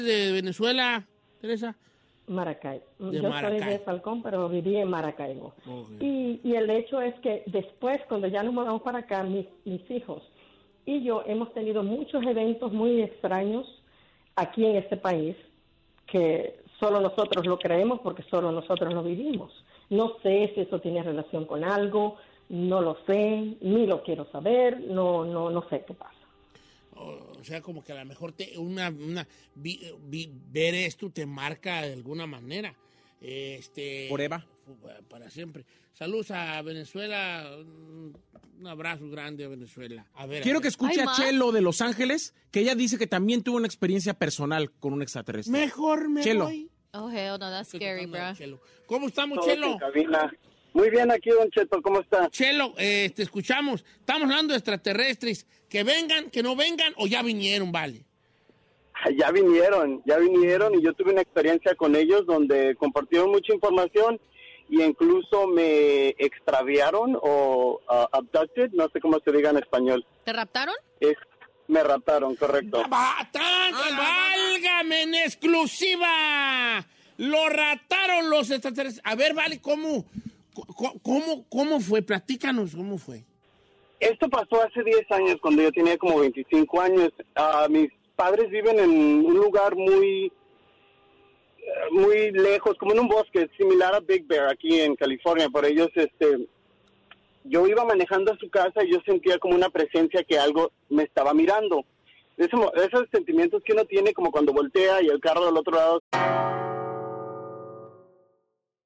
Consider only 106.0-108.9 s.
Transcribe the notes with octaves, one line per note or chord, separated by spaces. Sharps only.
A2 C3 F3 F#3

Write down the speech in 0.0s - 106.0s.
de Venezuela, Teresa? Maracay. De Yo Maracay. soy de Falcón, pero viví en Maracaibo. Y, y el hecho es que después, cuando ya nos mudamos para acá, mis, mis hijos y yo hemos tenido muchos eventos muy extraños aquí en este país que solo nosotros lo creemos porque solo nosotros lo vivimos. No sé si eso tiene relación con algo, no lo sé, ni lo quiero saber, no, no, no sé qué pasa. O, sea, como que a lo mejor te, una, una- vi- vi- ver esto te marca de alguna manera. Este, Forever. fu- Para siempre. Saludos a Venezuela. Un abrazo grande a Venezuela. A ver, a Quiero ver. que escuche ¿Hay a? Chelo de Los Ángeles, que ella dice que también tuvo una experiencia personal con un extraterrestre. Mejor me Chelo. voy. Oh, hell no, that's Estoy scary, bro. Chelo. ¿Cómo estamos, Chelo? Muy bien aquí, Don Cheto, ¿cómo está? Chelo, eh, te escuchamos. Estamos hablando de extraterrestres. Que vengan, que no vengan o ya vinieron, vale. Ya vinieron, ya vinieron y yo tuve una experiencia con ellos donde compartieron mucha información y incluso me extraviaron o uh, abducted, no sé cómo se diga en español. ¿Te raptaron? Es, me raptaron, correcto. ¡Va- tan- ¡Válgame en exclusiva! Lo rataron los extraterrestres. A ver, vale, ¿cómo, cómo, cómo fue? Platícanos, ¿cómo fue? Esto pasó hace 10 años, cuando yo tenía como 25 años. Ah, mis padres viven en un lugar muy, muy lejos, como en un bosque, similar a Big Bear aquí en California. Por ellos, este, yo iba manejando a su casa y yo sentía como una presencia que algo me estaba mirando. Esos sentimientos que uno tiene como cuando voltea y el carro del otro lado